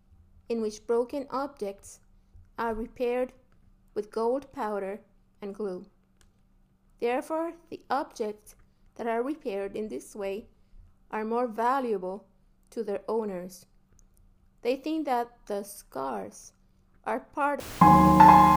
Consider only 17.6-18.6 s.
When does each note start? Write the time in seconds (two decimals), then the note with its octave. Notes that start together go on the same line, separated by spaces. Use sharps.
17.81 D#2 D#3 F#3 G#5 C6
18.20 A5
18.28 G#5 C6